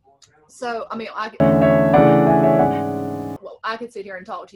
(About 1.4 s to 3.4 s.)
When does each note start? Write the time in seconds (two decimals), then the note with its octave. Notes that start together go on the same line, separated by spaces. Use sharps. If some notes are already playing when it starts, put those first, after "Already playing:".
Already playing: E2 D3 A3 C#4 C#5 E5
1.62 C#5 E5
1.94 C#3 E3 A3 D4 D5 F#5
2.27 E5 G#5
2.43 C#5 E5
2.59 G#2 G#3 C#4 D5 F#5